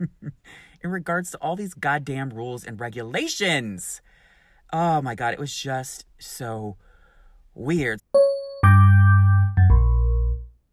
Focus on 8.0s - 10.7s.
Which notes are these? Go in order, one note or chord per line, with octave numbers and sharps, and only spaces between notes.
C#5
G2 D6 G6
F#2
A#1